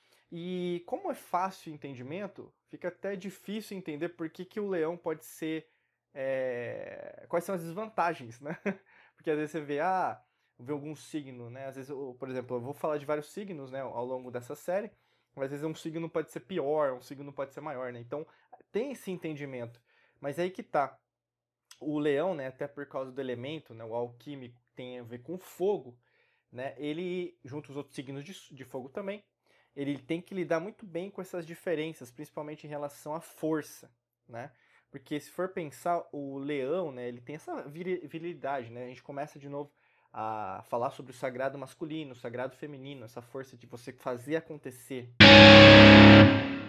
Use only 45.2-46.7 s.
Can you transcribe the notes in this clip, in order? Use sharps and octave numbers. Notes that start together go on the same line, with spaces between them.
G#2 C#4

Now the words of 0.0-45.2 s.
E como é fácil o entendimento, fica até difícil entender por que, que o leão pode ser... É... Quais são as desvantagens, né? Porque às vezes você vê, ah, ver algum signo, né? Às vezes, eu, por exemplo, eu vou falar de vários signos, né, ao longo dessa série, mas às vezes um signo pode ser pior, um signo pode ser maior, né? Então, tem esse entendimento. Mas é aí que tá. O leão, né, até por causa do elemento, né, o alquímico tem a ver com fogo, né? Ele, junto aos outros signos de, de fogo também, ele tem que lidar muito bem com essas diferenças, principalmente em relação à força, né? Porque se for pensar, o leão, né, ele tem essa virilidade, né? A gente começa de novo a falar sobre o sagrado masculino, o sagrado feminino, essa força de você fazer acontecer,